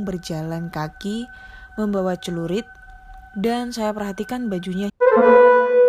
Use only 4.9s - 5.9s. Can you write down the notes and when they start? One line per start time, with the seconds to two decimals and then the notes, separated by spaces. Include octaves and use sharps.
5.01 B4
5.06 C5
5.11 A4
5.17 A#3
5.22 B4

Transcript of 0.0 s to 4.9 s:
berjalan kaki membawa celurit dan saya perhatikan bajunya